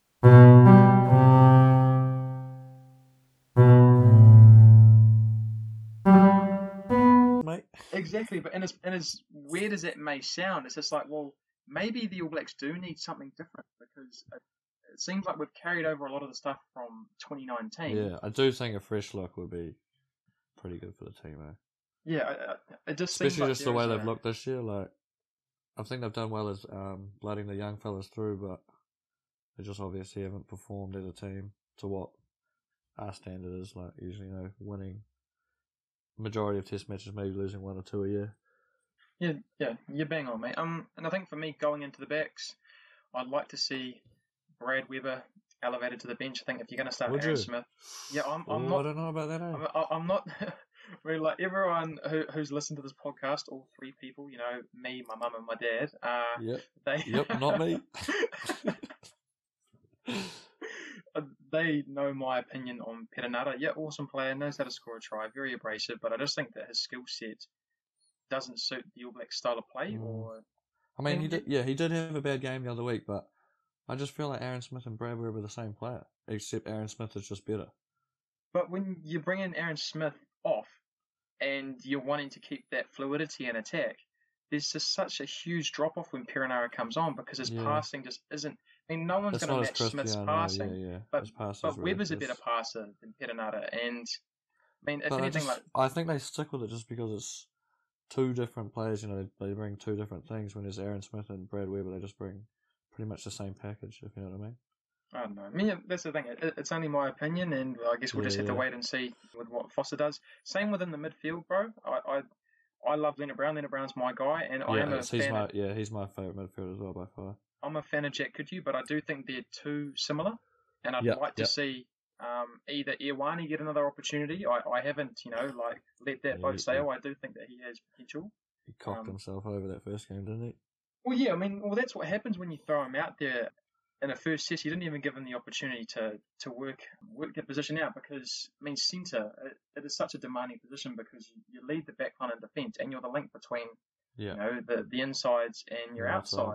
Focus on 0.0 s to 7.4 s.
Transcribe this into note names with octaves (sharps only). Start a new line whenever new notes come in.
B2
G3
C3
B2
A2
G3
B3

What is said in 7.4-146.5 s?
mate. exactly. But and as and as weird as it may sound, it's just like, well, maybe the All Blacks do need something different because it, it seems like we've carried over a lot of the stuff from 2019. Yeah, I do think a fresh look would be pretty good for the team, eh? Yeah, it just seems Especially like just the way they've a- looked this year. Like, I think they've done well as um, blooding the young fellas through, but they just obviously haven't performed as a team to what our standard is. Like, usually, you know, winning majority of test matches, maybe losing one or two a year. Yeah, yeah, you're bang on, mate. Um, and I think for me, going into the backs, I'd like to see Brad Weber elevated to the bench. I think if you're going to start Would Aaron you? Smith, yeah, I'm, I'm Oh, I don't know about that. Eh? I'm, I'm not. Mean, like everyone who, who's listened to this podcast, all three people, you know, me, my mum, and my dad, uh, Yep, they, yep, not me. Uh, they know my opinion on Perenara. Yeah, awesome player, knows how to score a try, very abrasive, but I just think that his skill set doesn't suit the All Black style of play. Mm. Or I mean, he did. Yeah, he did have a bad game the other week, but I just feel like Aaron Smith and Brad Weber are the same player, except Aaron Smith is just better. But when you bring in Aaron Smith off and you're wanting to keep that fluidity in attack, there's just such a huge drop off when Perenara comes on because his Yeah. passing just isn't. I mean, no one's going to match. Smith's I passing, yeah, yeah. but- but is Weber's a better passer than Perenara. And I mean, if But I, anything, just, like I think they stick with it just because it's two different players. You know, they bring two different things. When there's Aaron Smith and Brad Weber, they just bring pretty much the same package. If you know what I mean. I don't know. I mean, that's the thing. It, it's only my opinion, and I guess we'll Yeah, just have to wait and see with what Foster does. Same within the midfield, bro. I I, I love Lienert-Brown. Leonard Brown's my guy, and I yeah, am a he's fan. my Of, yeah, he's my favorite midfielder as well by far. I'm a fan of Jack Goodhue, but I do think they're too similar, and I'd Yeah, like to yeah. see either Ioane get another opportunity. I, I haven't, you know, like let that Yeah, boat sail. I do think that he has potential. He cocked Um, himself over that first game, didn't he? Well, yeah, I mean, well, that's what happens when you throw him out there in a first test. You didn't even give him the opportunity to, to work work that position out because, I mean, centre, it, it is such a demanding position because you, lead the back line in defence and you're the link between, Yeah. you know, the, the insides and your outsides.